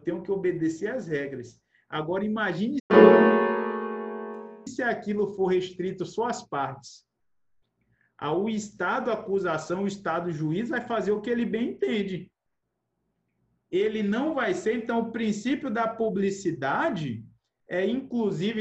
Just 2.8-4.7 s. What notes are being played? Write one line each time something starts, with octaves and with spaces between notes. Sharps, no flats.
F#3 A3 A#3 E4 G#4 C#5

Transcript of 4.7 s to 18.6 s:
se aquilo for restrito só às partes. O Estado acusação, o Estado juiz vai fazer o que ele bem entende. Ele não vai ser, então, o princípio da publicidade é, inclusive,